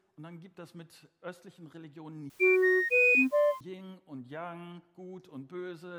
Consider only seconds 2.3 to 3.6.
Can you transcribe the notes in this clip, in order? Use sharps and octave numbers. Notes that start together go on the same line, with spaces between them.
F#4 D7
A#6
B4 D#7
C4
D5 C6